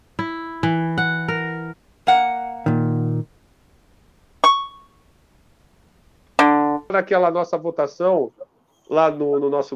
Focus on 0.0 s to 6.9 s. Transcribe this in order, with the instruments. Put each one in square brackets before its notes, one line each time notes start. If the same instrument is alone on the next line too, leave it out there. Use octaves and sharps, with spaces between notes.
[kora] E4
E3
F#5
A#4
[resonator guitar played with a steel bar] A#3 F#5
[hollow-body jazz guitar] A#2 D#3
[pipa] C#6
D3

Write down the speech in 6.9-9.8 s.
naquela nossa votação, lá no, no nosso